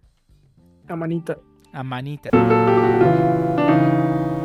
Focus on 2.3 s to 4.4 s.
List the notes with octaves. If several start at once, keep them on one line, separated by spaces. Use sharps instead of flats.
A#2 F#3 A4
A4
G4
G4
F#4
F#4
C#3 E3 F4
D4
C#3 E3 D#4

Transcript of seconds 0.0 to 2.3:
A manita. A manita.